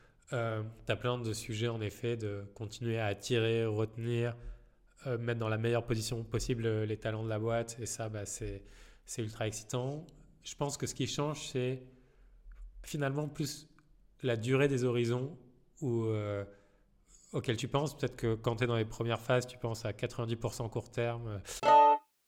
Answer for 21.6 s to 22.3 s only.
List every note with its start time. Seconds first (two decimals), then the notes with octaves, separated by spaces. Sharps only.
21.63 A4
21.65 D4
21.68 D#5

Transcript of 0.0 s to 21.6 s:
Euh, tu as plein de sujets, en effet, de continuer à attirer, retenir, euh, mettre dans la meilleure position possible euh, les talents de la boîte. Et ça, bah, c'est ultra excitant. Je pense que ce qui change, c'est finalement plus la durée des horizons où, auxquels tu penses. Peut-être que quand tu es dans les premières phases, tu penses à 90% court terme,